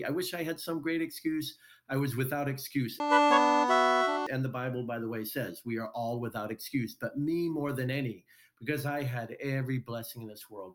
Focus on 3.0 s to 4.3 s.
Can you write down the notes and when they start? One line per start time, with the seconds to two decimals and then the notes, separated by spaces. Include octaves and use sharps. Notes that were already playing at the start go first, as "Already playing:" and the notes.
Already playing: D4
3.11 B4
3.30 B3 C#5
3.69 F#4 E5
4.07 D4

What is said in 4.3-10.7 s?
And the Bible, by the way, says we are all without excuse, but me more than any because I had every blessing in this world.